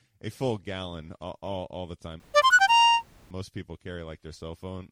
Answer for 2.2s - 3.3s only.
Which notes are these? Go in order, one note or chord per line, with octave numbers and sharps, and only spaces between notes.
D5
C6
F#6
G5
A#5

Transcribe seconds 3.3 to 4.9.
Most people carry like their cell phone.